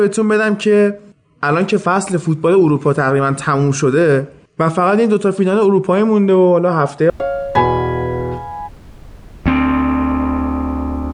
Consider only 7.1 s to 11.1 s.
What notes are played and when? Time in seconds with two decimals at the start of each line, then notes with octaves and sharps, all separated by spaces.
7.20 C#5 F5
7.55 E2 B2 G#5 B5
9.46 D2 C4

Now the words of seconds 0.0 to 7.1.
بهتون بدم که الان که فصل فوتبال اروپا تقریبا تموم شده و فقط این دوتا فینال اروپایی مونده و حالا هفته